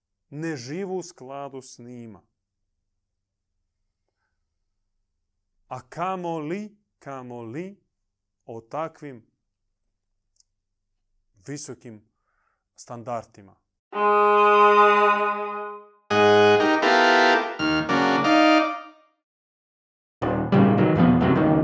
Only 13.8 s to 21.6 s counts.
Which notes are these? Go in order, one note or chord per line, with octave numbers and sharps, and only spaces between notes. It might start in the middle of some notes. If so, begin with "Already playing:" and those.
G#3 D#6
G#2 G#4 D#5 F#5
D#4 G4 A#4
B3 E4 F4 G4 A4 A#4
D#2 F6
C#3 F#3 A#3 D4
D#4 D5 F5
D#1
G#1 A#2 C#3 G3
D#3 F#3
E2 B2 F3 B3
C#2 F#2 C3 F#3
C#2 D#3